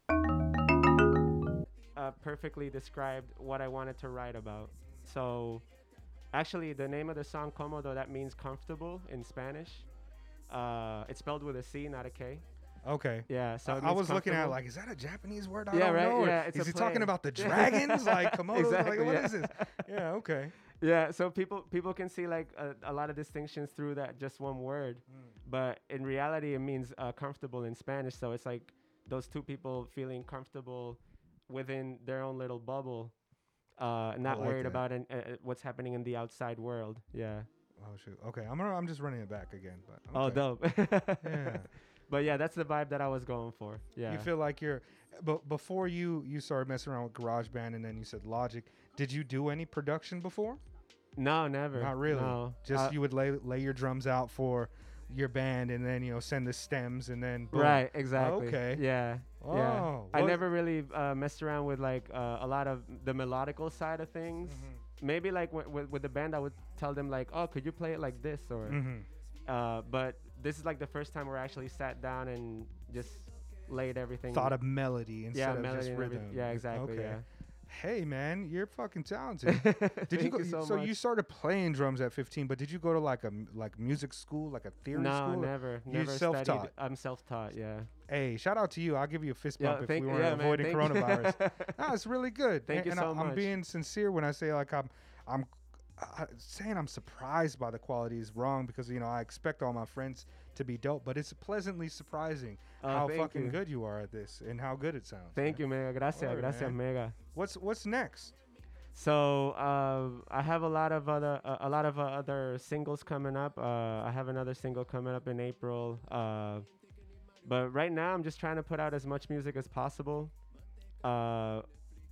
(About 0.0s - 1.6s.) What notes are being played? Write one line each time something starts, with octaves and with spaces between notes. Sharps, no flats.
D#2 D#4
D#3 A#3
D#2
D#3 A#3
D#2 C#4 F4
D#3 A#3 C#4 F4
D#2 F4 G#4
D#3 A#3
F#2
C#3 F3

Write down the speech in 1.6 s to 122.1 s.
uh, perfectly described what I wanted to write about. So actually, the name of the song "Comodo" that means comfortable in Spanish. Uh, it's spelled with a C, not a K. Okay. Yeah. So I, I was looking at it like, is that a Japanese word? I Yeah, don't right, know. Yeah, it's is he talking about the dragons? like Komodo? Exactly, like, what yeah. is this? Yeah, okay. yeah so people people can see like a, a lot of distinctions through that just one word Mm. but in reality it means uh, comfortable in spanish so it's like those two people feeling comfortable within their own little bubble uh, not like worried that. about an, uh, uh, what's happening in the outside world yeah Oh shoot. Okay, I'm gonna, I'm just running it back again. But oh okay. dope Yeah. but yeah that's the vibe that i was going for yeah You feel like you're, but before you you started messing around with GarageBand and then you said Logic. Did you do any production before? no never Not really. no. Just Uh, you would lay lay your drums out for your band and then you know send the stems and then boom. Right, exactly. Okay. Yeah. Oh, yeah. I never really uh, messed around with like uh, a lot of the melodical side of things. Mm-hmm. Maybe like w- with with the band, I would tell them like, "Oh, could you play it like this?" Or, Mhm. uh, but this is like the first time where I actually sat down and just laid everything. Thought of melody instead yeah, of melody just rhythm. Yeah, exactly. Okay. Yeah. Hey man, you're fucking talented. Did you go? you so so you started playing drums at 15, but did you go to like a like music school, like a theory No, school? never, You never self-taught? studied. I'm self-taught. Yeah. Hey, shout out to you. I'll give you a fist Yeah, bump if we weren't yeah, avoiding you. coronavirus. no, it's really good. Thank and, you and so I, I'm being sincere when I say like I'm I'm uh, saying I'm surprised by the quality is wrong because you know I expect all my friends to be dope, but it's pleasantly surprising Oh, how fucking you. good you are at this and how good it sounds. Thank man. you, Mega. Gracias, Word, gracias, man. Mega. What's what's next? So uh, I have a lot of other uh, a lot of uh, other singles coming up. Uh, I have another single coming up in April. Uh, but right now I'm just trying to put out as much music as possible. Uh,